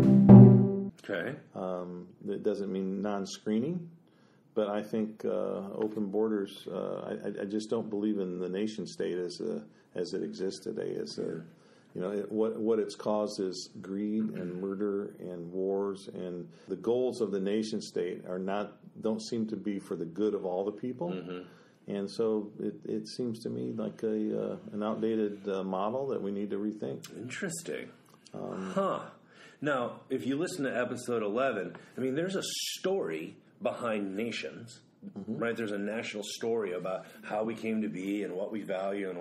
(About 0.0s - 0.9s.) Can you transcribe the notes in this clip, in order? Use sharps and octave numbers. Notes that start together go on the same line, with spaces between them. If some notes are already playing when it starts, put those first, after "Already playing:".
Already playing: C3 E3 G3
B2 G3